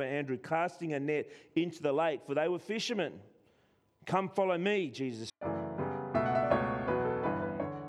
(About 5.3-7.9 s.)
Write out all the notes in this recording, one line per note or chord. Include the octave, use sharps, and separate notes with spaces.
F#2 C#3 E3 A3 D5
F#2 C#3 G3 B3
C#2 B2 A3 E5
F#5
E5
D5
C#2 B2 A3 C#5
E2 B2 F#3 B4
A4
G1 G2 E3 B3 B4
B4
E2 D3 C#5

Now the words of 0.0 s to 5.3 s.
Andrew casting a net into the lake, for they were fishermen. Come follow me, Jesus